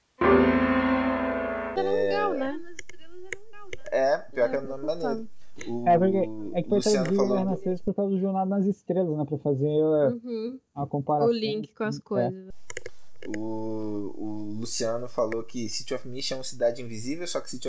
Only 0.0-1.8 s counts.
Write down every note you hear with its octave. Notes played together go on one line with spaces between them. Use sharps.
A1 E2 A2 C4 F4 G4